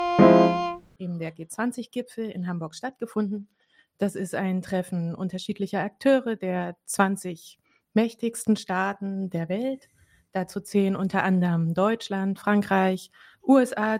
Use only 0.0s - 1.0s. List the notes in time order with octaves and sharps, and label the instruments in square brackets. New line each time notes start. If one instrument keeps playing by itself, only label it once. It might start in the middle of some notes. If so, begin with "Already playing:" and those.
Already playing: [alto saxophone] F4
[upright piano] F3 G#3 C4 E4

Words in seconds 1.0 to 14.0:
eben der G20-Gipfel in Hamburg stattgefunden. Das ist ein Treffen unterschiedlicher Akteure der 20 mächtigsten Staaten der Welt. Dazu zählen unter anderem Deutschland, Frankreich, USA,